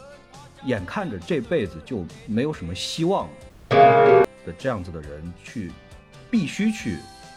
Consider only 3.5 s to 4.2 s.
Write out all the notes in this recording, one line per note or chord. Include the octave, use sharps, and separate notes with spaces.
C#3 E3 G#3 A#3
B2 G3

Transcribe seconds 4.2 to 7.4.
的这样子的人，去必须去